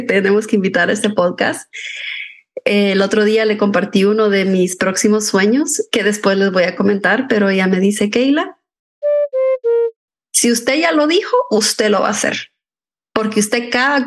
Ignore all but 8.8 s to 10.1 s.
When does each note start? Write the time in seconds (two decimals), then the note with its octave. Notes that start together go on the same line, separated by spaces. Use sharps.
9.03 D5
9.33 C5
9.64 A#4